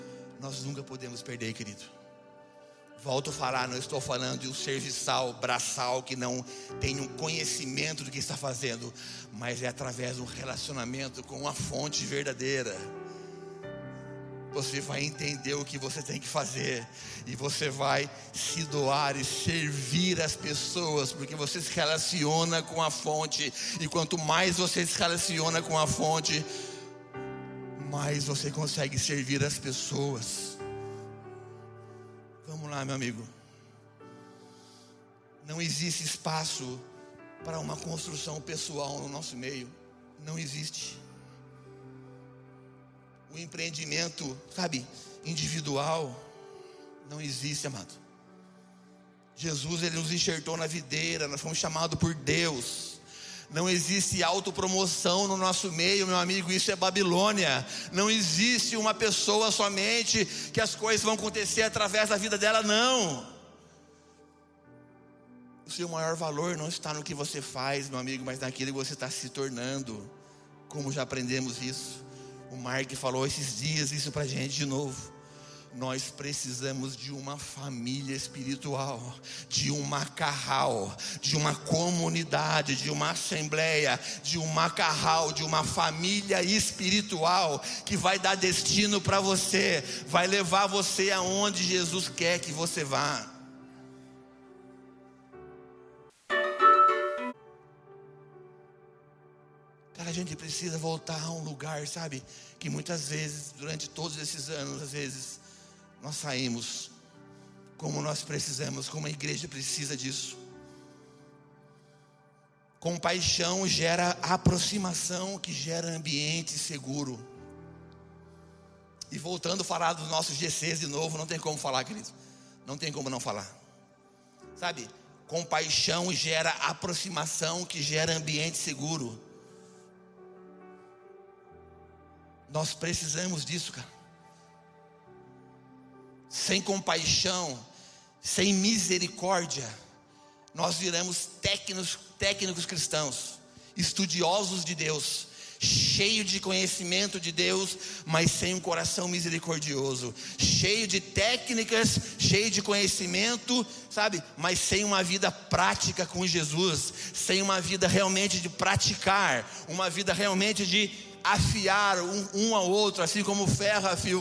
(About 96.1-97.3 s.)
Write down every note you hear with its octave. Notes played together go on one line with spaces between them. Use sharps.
A3 D4 F#4 D6
D#6
D4 F#4 A4 E6
E6
D4 F#4 A4 F6
B3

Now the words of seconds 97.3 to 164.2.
A gente precisa voltar a um lugar, sabe? Que muitas vezes, durante todos esses anos, às vezes, nós saímos como nós precisamos, como a igreja precisa disso. Compaixão gera aproximação, que gera ambiente seguro. E voltando a falar dos nossos GCs de novo, não tem como falar, querido. Não tem como não falar. Sabe? Compaixão gera aproximação, que gera ambiente seguro. Nós precisamos disso, cara. Sem compaixão, sem misericórdia, nós viramos técnicos, técnicos cristãos, estudiosos de Deus, cheio de conhecimento de Deus, mas sem um coração misericordioso, cheio de técnicas, cheio de conhecimento, sabe, mas sem uma vida prática com Jesus, sem uma vida realmente de praticar, uma vida realmente de afiar um, um ao outro, assim como o ferro afia o